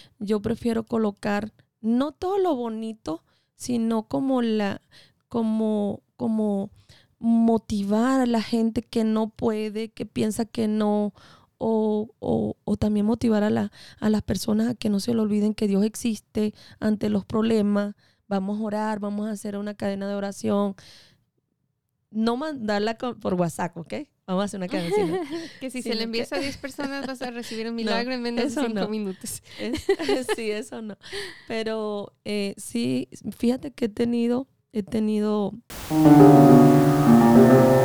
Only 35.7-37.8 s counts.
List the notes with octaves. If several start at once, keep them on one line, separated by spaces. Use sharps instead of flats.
D#3
D3
C#3
B2
B2
A#2
A#2
C3
C3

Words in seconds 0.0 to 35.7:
yo prefiero colocar no todo lo bonito, sino como la, como, como motivar a la gente que no puede, que piensa que no, o, o, o, también motivar a, la, a las personas a que no se le olviden que Dios existe ante los problemas. Vamos a orar, vamos a hacer una cadena de oración. No mandarla por WhatsApp, ¿ok? Vamos a hacer una cadena. que si se le envías a 10 personas vas a recibir un milagro en menos de 5 minutos. sí, eso no. Pero eh, sí, fíjate que he tenido, he tenido,